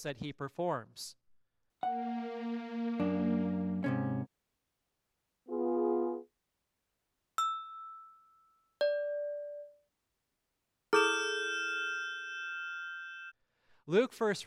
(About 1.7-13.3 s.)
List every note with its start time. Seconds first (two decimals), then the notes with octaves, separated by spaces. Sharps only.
1.83 A#3 F#5
3.00 F#2 D4
3.84 G#2 C3 C#4
5.49 B3 F4 G#4
7.38 E6
8.81 D5
10.93 E4 G#4 A4 F6 G6 E7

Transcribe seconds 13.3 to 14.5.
Luke first